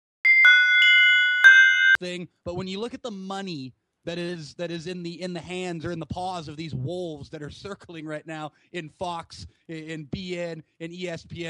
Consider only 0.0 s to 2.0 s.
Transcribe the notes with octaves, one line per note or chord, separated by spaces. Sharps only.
C7
F#6
F#7
G6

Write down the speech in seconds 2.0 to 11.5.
thing. But when you look at the money that is that is in the in the hands or in the paws of these wolves that are circling right now in Fox, in beIN, in ESPN.